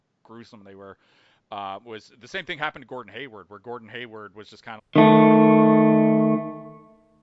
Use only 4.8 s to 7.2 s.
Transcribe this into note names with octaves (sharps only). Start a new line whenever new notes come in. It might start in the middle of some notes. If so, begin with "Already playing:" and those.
D#3 A3